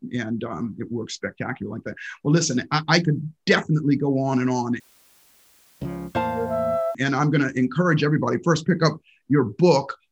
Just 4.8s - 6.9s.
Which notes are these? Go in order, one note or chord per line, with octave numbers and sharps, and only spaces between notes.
C#2 C#3 F3
E2 A2 A#3 C5 F5 A5
A#4
E5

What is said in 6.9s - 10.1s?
And I'm going to encourage everybody first pick up your book,